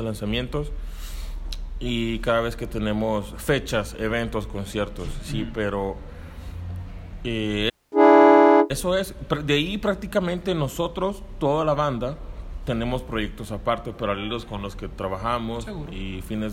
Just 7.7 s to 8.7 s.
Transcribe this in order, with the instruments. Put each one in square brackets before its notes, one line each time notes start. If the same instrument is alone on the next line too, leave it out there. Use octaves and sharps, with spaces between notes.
[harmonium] D4 E4 G#4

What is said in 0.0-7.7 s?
lanzamientos y cada vez que tenemos fechas, eventos, conciertos, sí, pero eh,